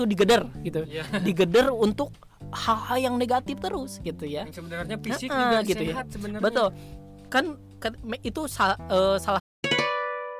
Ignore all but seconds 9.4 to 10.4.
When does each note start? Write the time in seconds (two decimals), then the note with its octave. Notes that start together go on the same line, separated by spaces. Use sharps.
9.64 C#5
9.71 B4
9.78 D5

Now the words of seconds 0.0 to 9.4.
digeder gitu, Iya. digeder untuk hal-hal yang negatif terus gitu ya. Yang sebenarnya fisik Heeh, juga gitu ya. sehat sebenarnya. Betul. Kan me- itu eh, salah